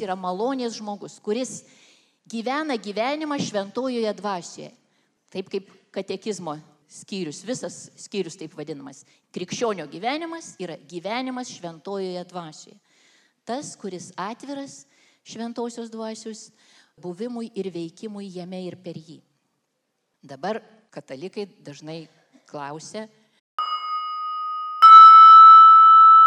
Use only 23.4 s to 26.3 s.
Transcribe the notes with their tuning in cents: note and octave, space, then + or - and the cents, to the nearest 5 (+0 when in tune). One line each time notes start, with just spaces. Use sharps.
D#6 +5
E6 -5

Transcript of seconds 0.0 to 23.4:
yra malonės žmogus, kuris gyvena gyvenimą šventojoje dvasioje. Taip kaip katekizmo skyrius, visas skyrius taip vadinamas. Krikščionio gyvenimas yra gyvenimas šventojoje dvasioje. Tas, kuris atviras šventosios dvasios buvimui ir veikimui jame ir per jį. Dabar katalikai dažnai klausia,